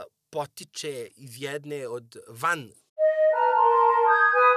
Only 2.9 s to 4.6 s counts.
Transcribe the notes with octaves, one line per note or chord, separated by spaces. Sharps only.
D#5
B4 A5 A#5 F6
A#4 A5 C6
D#6 G6 G#6
B4 G#5 D#6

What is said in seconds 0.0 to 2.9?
potiče iz jedne od van